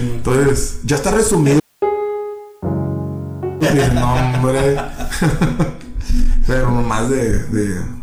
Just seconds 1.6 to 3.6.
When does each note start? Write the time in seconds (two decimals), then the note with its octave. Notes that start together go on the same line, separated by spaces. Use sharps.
1.82 G#4
2.62 F#2 C#3 E3 G#3
3.43 F#4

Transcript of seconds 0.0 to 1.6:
Entonces, ya está resumido.